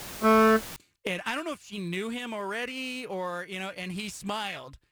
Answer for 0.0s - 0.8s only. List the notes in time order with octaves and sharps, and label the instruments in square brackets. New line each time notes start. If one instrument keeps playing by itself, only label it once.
[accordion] A3